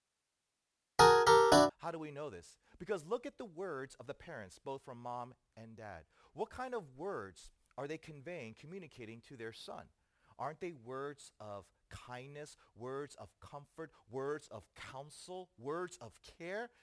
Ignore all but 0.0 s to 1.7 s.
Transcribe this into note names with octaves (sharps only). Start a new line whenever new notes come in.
F#4 G#4 A#4 G#5 A5
G4 A4 A#4
D4 E4 F#4 D5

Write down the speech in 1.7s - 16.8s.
How do we know this? Because look at the words of the parents, both from mom and dad. What kind of words are they conveying, communicating to their son? Aren't they words of kindness, words of comfort, words of counsel, words of care?